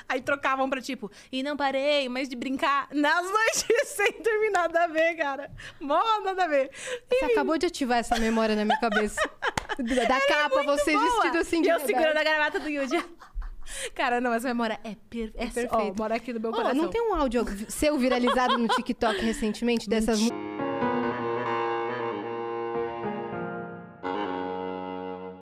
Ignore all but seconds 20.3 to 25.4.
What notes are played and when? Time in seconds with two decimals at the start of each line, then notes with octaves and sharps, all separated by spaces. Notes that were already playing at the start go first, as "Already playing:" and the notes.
Already playing: G#2 F4
20.59 A#2 C#4
20.81 B3
21.02 A#2
21.11 B2
21.20 A#2
21.37 B2
21.45 A#2
21.89 B2
22.00 A#2
22.11 G#2
22.23 A#2
22.75 A#3
23.03 G#3
23.32 F3
24.04 F#2
24.15 G#2
24.25 F#2